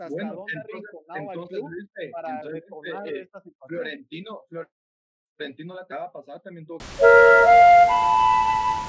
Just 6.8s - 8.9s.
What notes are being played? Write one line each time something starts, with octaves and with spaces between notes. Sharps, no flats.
A#4 C#5 E5
F5
A5 B5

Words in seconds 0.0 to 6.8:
hasta dónde ha rinconado al club para detonar eh, esta situación. Florentino, Florentino la acaba pasada también tuvo